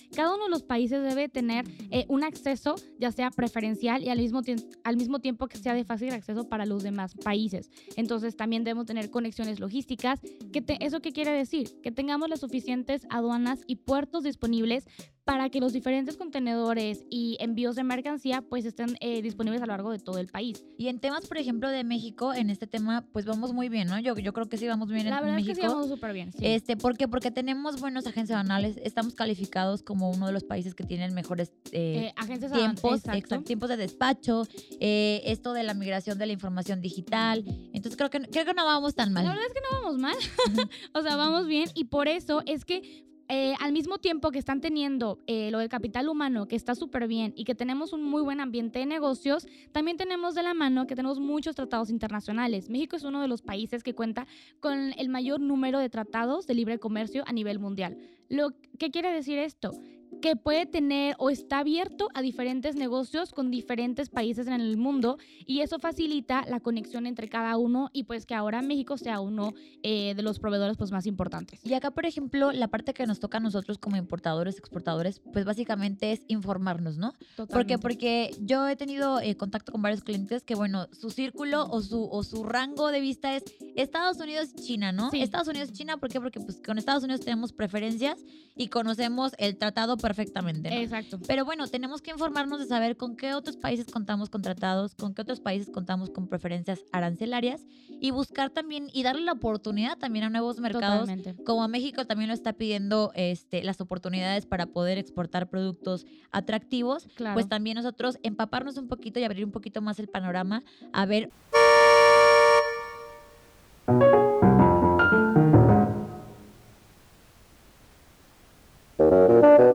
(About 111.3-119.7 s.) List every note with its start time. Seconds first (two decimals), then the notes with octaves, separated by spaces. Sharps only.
111.54 A#4 D5 C#6
113.88 B2
114.01 C#5
114.13 G#4
114.42 C2
114.59 F2
114.82 F2
114.99 F6
115.12 A3
115.36 D#3
115.53 D#1
115.69 G#2
119.00 D#2
119.11 F#2
119.29 A#2
119.42 D4
119.59 B2